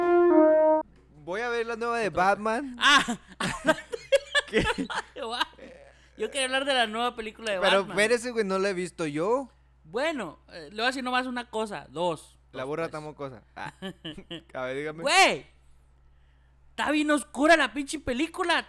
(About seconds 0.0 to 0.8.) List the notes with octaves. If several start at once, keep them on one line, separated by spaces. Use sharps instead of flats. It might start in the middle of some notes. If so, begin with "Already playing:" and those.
Already playing: F4
D#4